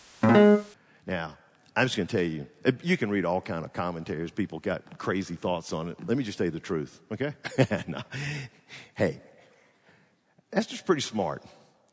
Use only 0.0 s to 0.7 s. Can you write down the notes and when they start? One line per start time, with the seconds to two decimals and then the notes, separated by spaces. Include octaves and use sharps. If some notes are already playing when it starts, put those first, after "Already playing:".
0.23 A2
0.29 A#2
0.35 G#3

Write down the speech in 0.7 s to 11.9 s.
Now, I'm just going to tell you, uh, you can read all kind of commentaries. People got crazy thoughts on it. Let me just tell you the truth, okay? no. Hey, Esther's pretty smart.